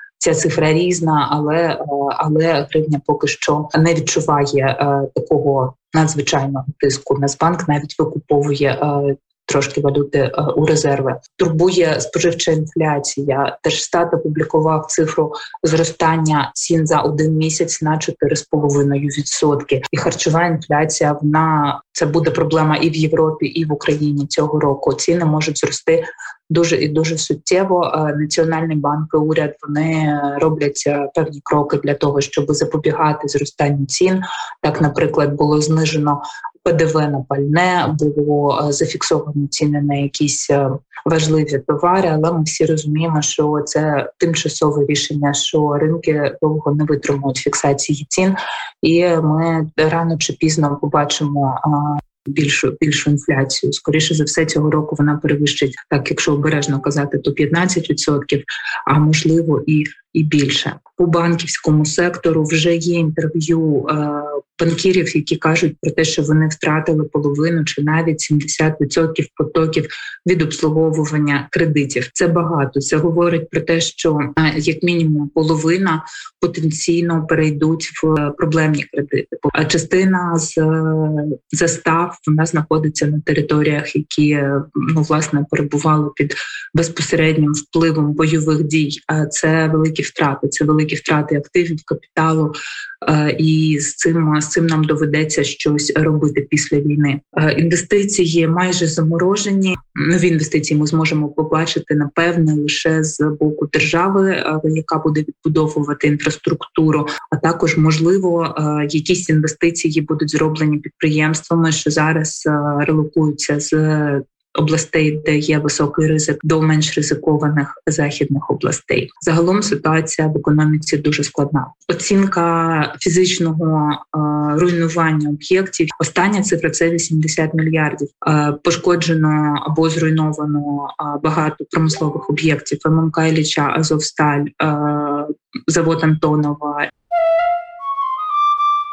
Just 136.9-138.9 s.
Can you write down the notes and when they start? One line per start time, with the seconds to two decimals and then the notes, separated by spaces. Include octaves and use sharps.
137.11 F5
137.18 E5
137.39 F5
137.80 C#6
137.94 C#6
138.02 C6
138.17 D#6
138.30 D6
138.57 D6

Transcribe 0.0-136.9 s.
Ця цифра різна, але е, але гривня поки що не відчуває е, такого надзвичайного тиску. Нацбанк навіть викуповує е, трошки валюти е, у резерви. Турбує споживча інфляція. Держстат опублікував цифру зростання цін за один місяць на 4,5%. І харчова інфляція вона це буде проблема і в Європі, і в Україні цього року. Ціни можуть зрости. Дуже і дуже суттєво е, національний банк і уряд вони роблять е, певні кроки для того, щоб запобігати зростанню цін. Так, наприклад, було знижено ПДВ на пальне, було е, зафіксовано ціни на якісь е, важливі товари, але ми всі розуміємо, що це тимчасове рішення, що ринки довго не витримують фіксації цін, і ми рано чи пізно побачимо. Більшу більшу інфляцію. Скоріше за все цього року вона перевищить так, якщо обережно казати, то 15%, а можливо і і більше по банківському сектору вже є інтерв'ю банкірів, які кажуть про те, що вони втратили половину чи навіть 70% потоків від обслуговування кредитів. Це багато. Це говорить про те, що як мінімум половина потенційно перейдуть в проблемні кредити. А частина з застав вона знаходиться на територіях, які ну власне перебували під безпосереднім впливом бойових дій. А це великі втрати. Це великі втрати активів, капіталу. І з цим з цим нам доведеться щось робити після війни. Інвестиції майже заморожені. Нові інвестиції ми зможемо побачити напевне лише з боку держави, яка буде відбудовувати інфраструктуру. А також можливо якісь інвестиції будуть зроблені підприємствами, що зараз релокуються з областей, де є високий ризик, до менш ризикованих західних областей. Загалом ситуація в економіці дуже складна. Оцінка фізичного е, руйнування об'єктів. Остання цифра це 80 мільярдів. Е, пошкоджено або зруйновано е, багато промислових об'єктів. ММК Ілліча, Азовсталь, завод Антонова,